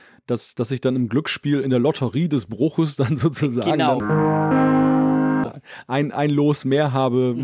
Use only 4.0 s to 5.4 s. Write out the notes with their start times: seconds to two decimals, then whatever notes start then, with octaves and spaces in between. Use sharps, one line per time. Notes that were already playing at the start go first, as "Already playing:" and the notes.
Already playing: G#2
4.09 D#3
4.51 C4